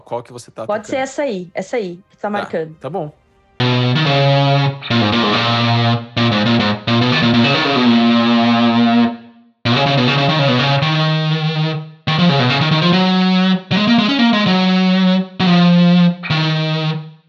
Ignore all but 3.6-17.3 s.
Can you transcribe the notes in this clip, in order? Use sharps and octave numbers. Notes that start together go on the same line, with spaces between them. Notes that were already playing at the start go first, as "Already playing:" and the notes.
Already playing: B2
D#3
C#3
A#2
G#2
A#2
G#2
A#2
A#2
G#2
A#2
G#2
A#2
B2
D#3
A#2
A#2
C#3
D#3
C#3
B2
A#2
A#2
B2
C#3
C#3
B2
C#3
C#3
D#3
C#3
B2
C#3
D#3
D#3
F3
C#3
B2
C#3
D#3
D#3
F3
F#3
F#3
G#3
A#3
G#3
C#4
A#3
G#3
F#3
F#3
F3
D#3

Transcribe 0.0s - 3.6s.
Qual que você tá Pode atacando. ser essa aí, essa aí, que tá, tá marcando. Tá bom.